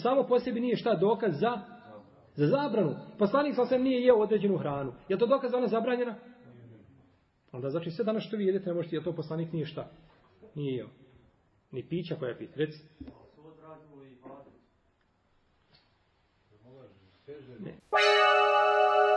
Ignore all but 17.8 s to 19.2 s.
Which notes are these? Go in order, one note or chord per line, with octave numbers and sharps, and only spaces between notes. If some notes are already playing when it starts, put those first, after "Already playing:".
G#4 D5 D#5 F#5 E6 F#6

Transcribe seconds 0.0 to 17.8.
samo po sebi nije šta dokaz za Za zabranu. Poslanik sam nije jeo određenu hranu. Je to dokaz da ona zabranjena? Onda znači sve danas što vi jedete, ne možete, jer to poslanik nije šta? Nije jeo. Ni pića koja pita. Reci. Ne,